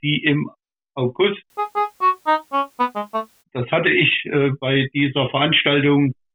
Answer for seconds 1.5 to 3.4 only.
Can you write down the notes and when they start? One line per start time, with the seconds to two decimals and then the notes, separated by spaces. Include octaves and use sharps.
1.58 G#4
1.76 G#4
2.02 F#4
2.27 D#4
2.53 C#4
2.80 B3
2.96 G#3
3.14 A3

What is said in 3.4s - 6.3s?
das hatte ich äh, bei dieser Veranstaltung